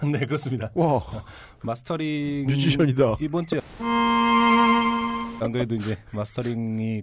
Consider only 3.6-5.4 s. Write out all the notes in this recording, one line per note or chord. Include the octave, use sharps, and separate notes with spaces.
A#3 C6